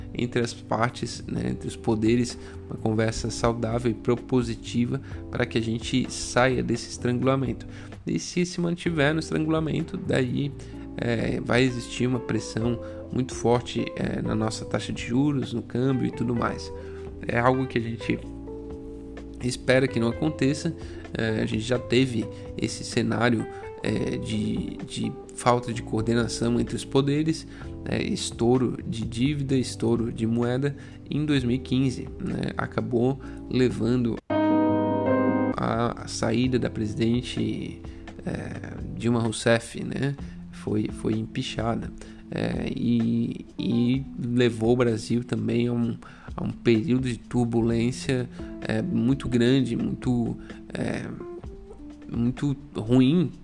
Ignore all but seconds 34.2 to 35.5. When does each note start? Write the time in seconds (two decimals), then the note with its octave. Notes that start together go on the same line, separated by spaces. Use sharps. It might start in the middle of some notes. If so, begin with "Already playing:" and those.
34.30 G#2 D#4 D#5
34.49 G3 B3
34.69 G#2
34.87 G3 B3
35.06 G#2 C4 C5
35.25 G3 B3